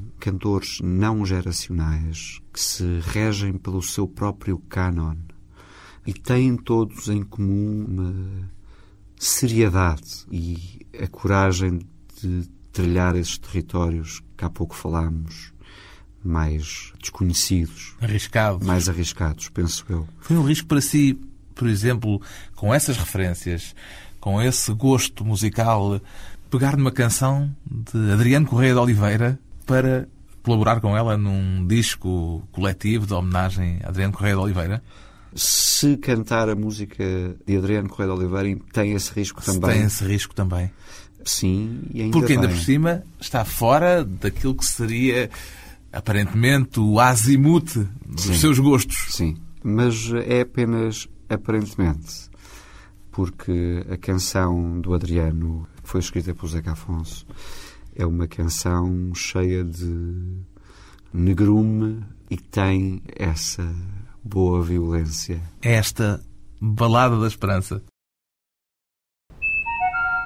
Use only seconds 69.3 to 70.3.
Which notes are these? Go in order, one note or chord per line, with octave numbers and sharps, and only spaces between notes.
E7
A#5
F#5
F6